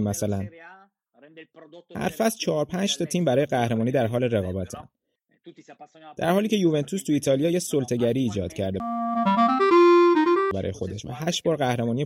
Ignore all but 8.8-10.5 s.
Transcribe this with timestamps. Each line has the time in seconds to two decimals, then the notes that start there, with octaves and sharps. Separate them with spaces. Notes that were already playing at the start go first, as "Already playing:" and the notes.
Already playing: A#3
9.15 A#3
9.25 G3
9.37 A#3
9.48 C4
9.60 G4
9.71 F4
10.15 D#4
10.26 F4
10.36 G4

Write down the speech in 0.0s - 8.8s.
مثلا هر فصل 4 5 تا تیم برای قهرمانی در حال رقابتن در حالی که یوونتوس تو ایتالیا یه سلطه‌گری ایجاد کرده